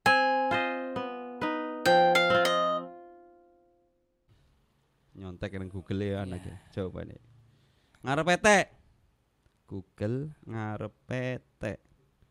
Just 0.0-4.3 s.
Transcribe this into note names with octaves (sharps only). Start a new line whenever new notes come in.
C4 G#5
F4 C5 D#5
B3
D#4 B4
F3 G5
F5
C4 F4
D#5